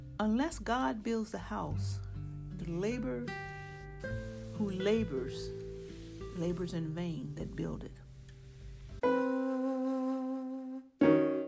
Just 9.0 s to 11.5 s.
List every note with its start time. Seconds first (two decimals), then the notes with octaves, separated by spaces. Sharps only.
9.03 C4 B4
11.01 D#3 C#4 F#4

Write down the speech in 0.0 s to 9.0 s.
unless God builds the house, the labor who labors labors in vain that build it.